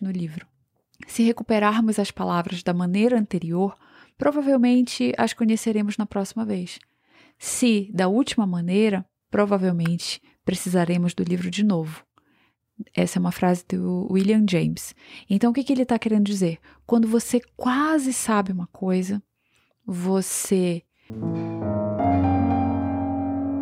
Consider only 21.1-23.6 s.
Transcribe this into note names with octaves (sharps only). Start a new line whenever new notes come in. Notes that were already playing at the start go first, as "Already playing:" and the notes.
Already playing: A2
E3
G#2
F#2 F5
G5
A#3
G5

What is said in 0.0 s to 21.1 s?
no livro. Se recuperarmos as palavras da maneira anterior, provavelmente as conheceremos na próxima vez. Se da última maneira, provavelmente precisaremos do livro de novo. Essa é uma frase do William James. Então, o que, que ele está querendo dizer? Quando você quase sabe uma coisa, você